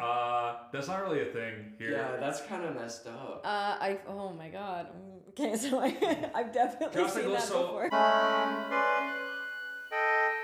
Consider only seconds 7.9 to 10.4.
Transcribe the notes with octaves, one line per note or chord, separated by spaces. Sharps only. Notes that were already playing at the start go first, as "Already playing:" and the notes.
G#3 A3 C#4 B5
C#4 B4 D5 C6
F#6
A4 D#5 G5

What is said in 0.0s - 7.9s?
uh, that's not really a thing here. yeah, that's kind of messed up. Uh, I oh my god. Mm, Okay, so I I've definitely Just seen like that so before.